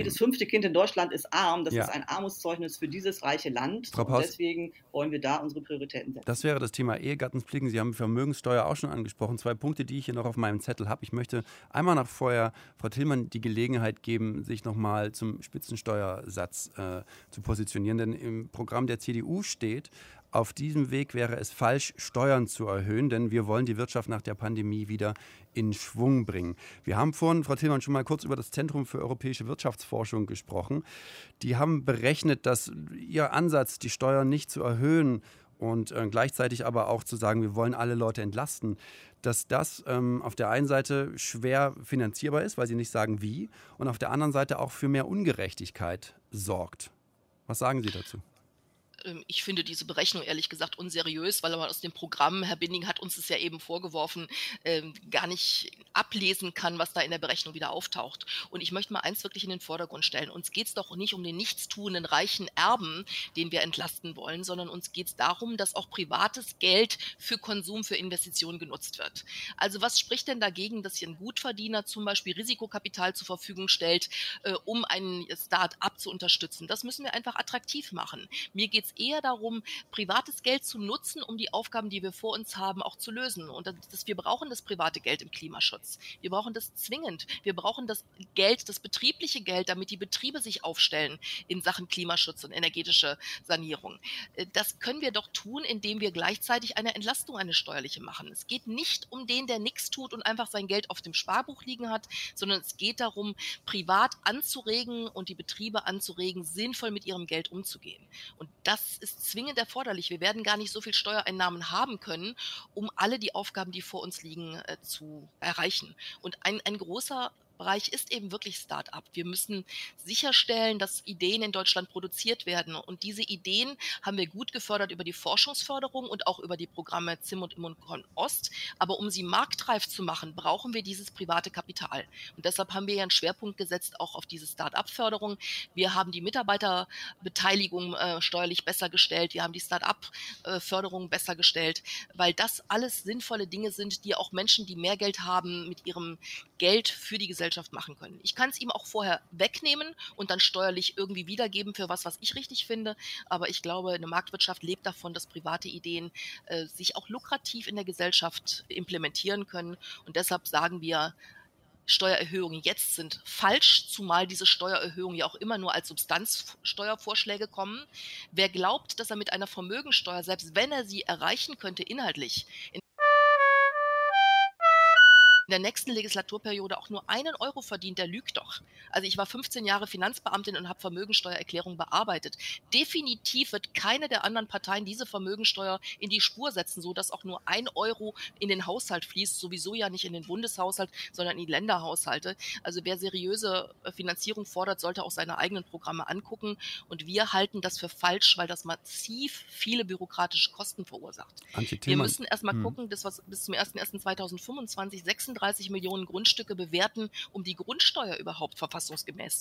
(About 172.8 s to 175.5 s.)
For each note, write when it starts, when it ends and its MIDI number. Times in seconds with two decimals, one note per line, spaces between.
173.00 173.32 74
173.37 173.67 73
173.73 174.07 74
174.11 174.45 79
174.62 174.95 76
174.96 175.37 90